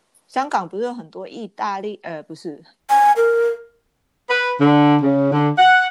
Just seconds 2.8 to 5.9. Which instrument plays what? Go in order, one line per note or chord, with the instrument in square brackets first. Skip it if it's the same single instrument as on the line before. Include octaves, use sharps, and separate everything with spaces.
[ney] G#5
A#4
[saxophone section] B4
D3
C#3
D3
F#5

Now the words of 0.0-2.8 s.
香港不是有很多意大利呃不是